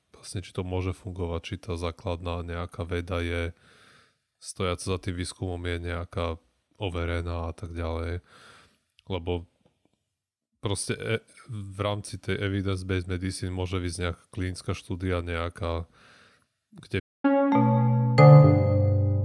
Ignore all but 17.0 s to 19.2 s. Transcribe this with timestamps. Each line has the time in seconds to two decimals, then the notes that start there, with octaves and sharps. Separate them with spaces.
17.24 C#4
17.52 B2 A3
18.18 D3 C5 G#5 D#6
18.43 G2